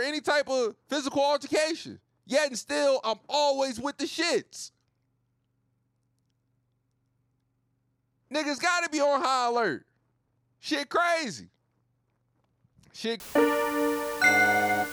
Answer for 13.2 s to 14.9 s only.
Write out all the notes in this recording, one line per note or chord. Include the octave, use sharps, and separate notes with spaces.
D4 A#4
G#2 F#5 F#6 C7